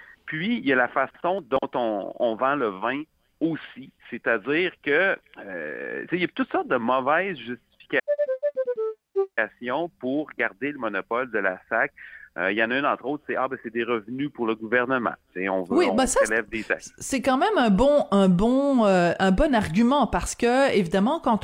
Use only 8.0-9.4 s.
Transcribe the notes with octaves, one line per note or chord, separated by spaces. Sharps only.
D5
D5
C5
D5
C5
B4
A4
G4